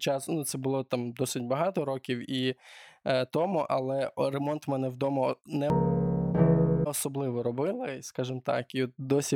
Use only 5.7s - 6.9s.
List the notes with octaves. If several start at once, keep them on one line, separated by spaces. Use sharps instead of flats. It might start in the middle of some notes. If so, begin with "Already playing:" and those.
Already playing: C#2 C#3 F3 A#3 A#5
C#2 C#3 E3